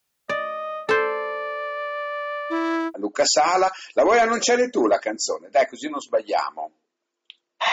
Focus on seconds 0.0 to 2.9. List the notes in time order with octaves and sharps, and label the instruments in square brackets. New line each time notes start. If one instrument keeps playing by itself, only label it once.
[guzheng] D5 [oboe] D#5
[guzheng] A4 C5 [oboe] D5
[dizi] E4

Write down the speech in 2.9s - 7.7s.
Luca Sala. La vuoi annunciare tu la canzone? Dai, così non sbagliamo.